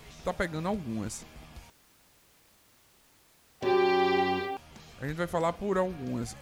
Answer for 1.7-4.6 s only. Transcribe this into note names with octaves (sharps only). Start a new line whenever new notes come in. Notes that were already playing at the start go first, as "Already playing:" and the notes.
F#2 G4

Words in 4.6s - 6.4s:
A gente vai falar por algumas.